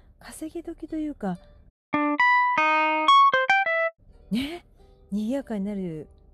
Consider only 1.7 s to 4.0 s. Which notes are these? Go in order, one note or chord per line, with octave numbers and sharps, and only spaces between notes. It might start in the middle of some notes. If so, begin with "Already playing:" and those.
D4
B5
D#4
C#6
C5
G5
E5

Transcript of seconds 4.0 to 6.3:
ね、賑やかになる